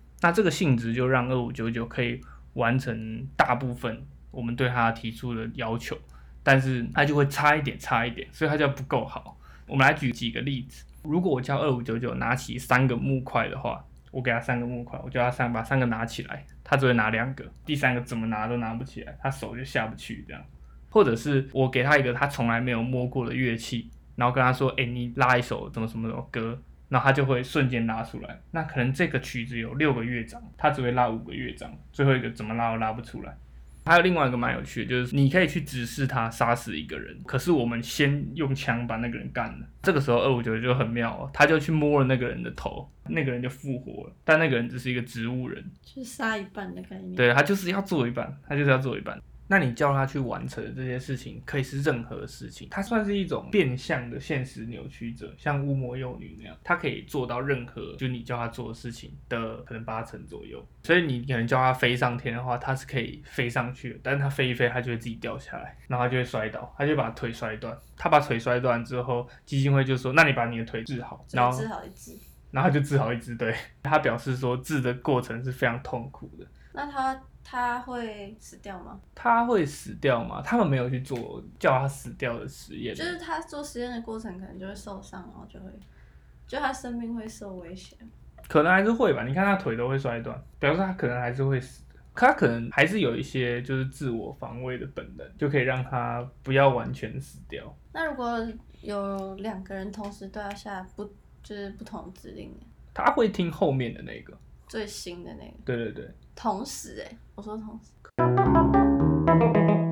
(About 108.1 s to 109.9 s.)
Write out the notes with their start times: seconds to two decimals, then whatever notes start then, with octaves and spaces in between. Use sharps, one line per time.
108.19 B2 E4
108.37 G4
108.46 C#2
108.55 E4
108.74 C#3 G4
109.00 D#2
109.28 E3 E4
109.41 A#3
109.55 E3 G#3
109.68 G#3